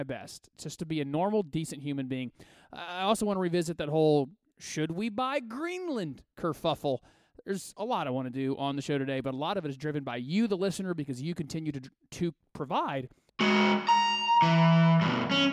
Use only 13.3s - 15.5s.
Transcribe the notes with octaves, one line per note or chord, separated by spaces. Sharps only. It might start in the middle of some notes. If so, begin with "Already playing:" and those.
G#3 F#4
A#5
E3
G2 B2
C#4